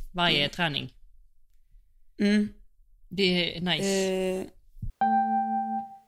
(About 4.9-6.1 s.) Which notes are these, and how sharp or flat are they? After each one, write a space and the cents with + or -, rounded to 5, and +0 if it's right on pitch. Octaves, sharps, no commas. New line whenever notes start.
A3 +10 G5 +0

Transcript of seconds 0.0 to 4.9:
Varje träning. Mm. Det är nice. Eh,